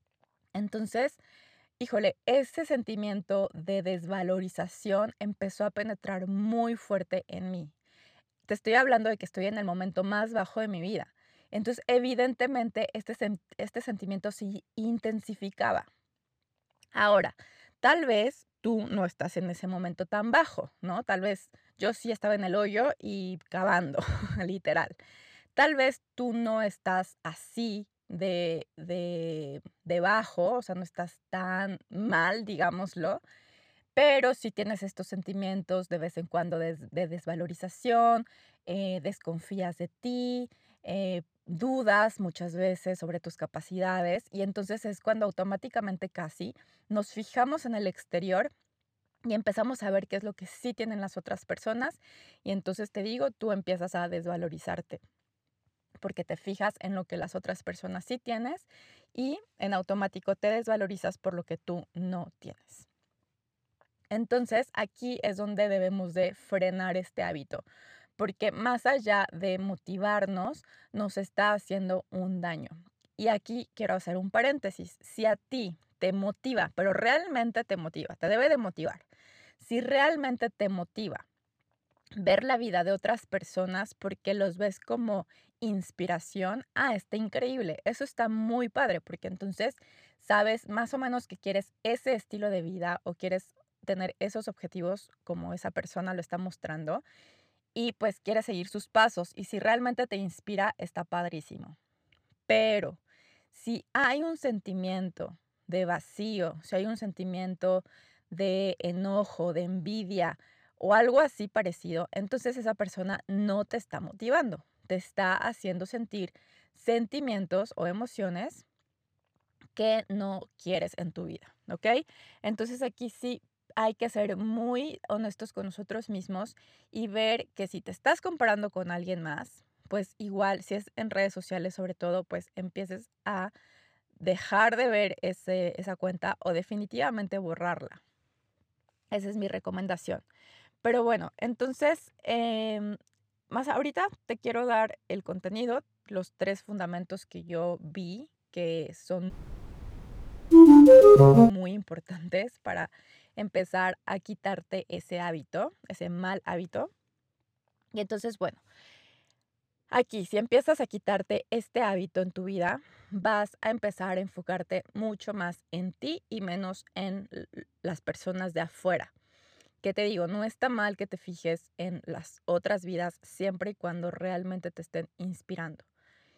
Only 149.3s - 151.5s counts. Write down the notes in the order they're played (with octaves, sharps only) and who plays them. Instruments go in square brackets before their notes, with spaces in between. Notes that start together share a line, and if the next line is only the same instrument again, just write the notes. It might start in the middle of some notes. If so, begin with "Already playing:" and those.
[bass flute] E4
D4
C5
G#4
C#3
A#3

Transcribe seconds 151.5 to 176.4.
muy importantes para empezar a quitarte ese hábito, ese mal hábito. Y entonces, bueno, aquí si empiezas a quitarte este hábito en tu vida, vas a empezar a enfocarte mucho más en ti y menos en las personas de afuera. Que te digo, no está mal que te fijes en las otras vidas siempre y cuando realmente te estén inspirando